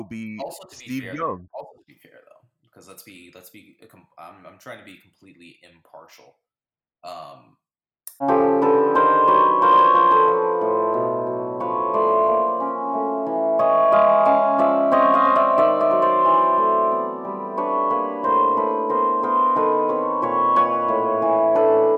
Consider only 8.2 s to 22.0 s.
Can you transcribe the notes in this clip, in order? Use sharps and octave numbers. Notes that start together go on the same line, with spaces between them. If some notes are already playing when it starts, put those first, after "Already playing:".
Already playing: C#3
F3 G4 A4
D3 A4 B4
D#3 A#4 C5
F#3 B4 C#5
F3 A#4 C5
D5
B4 C#5
F3 A#4 C5
A4 B4
F3
A2
B2
F#3
F3 B4 C#5
A3 C5 D5
A#3
C#4
A3
E3
E3 C#5 D#5
G#3 D#5 F5
C#4 D#5 F5
F3 D5 E5
C4 C#5 D#5
D#5 F5
C4
D5 E5
D#3 D5 E5
D5 E5
F#3
C5 D5
E3
A3
B3
G3
D4 B4 C#5
A#3 B4 C#5
A2 A#4 C5
A2 A4 B4
B3 A#4 C5
B3 A#4 C5
D#3 A4 B4
C4 B4 C#5
A#2 B4 C#5
A#2 B4 C#5
A2
E3
D4 A4 B4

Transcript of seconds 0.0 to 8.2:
be also to be Steve fair, Young. Also to be fair though, because let's be let's be I'm I'm trying to be completely impartial. Um,